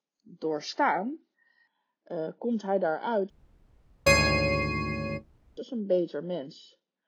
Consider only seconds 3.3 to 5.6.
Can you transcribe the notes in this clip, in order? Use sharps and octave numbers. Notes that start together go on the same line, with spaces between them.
G#1 D2 C#5 C7 D#7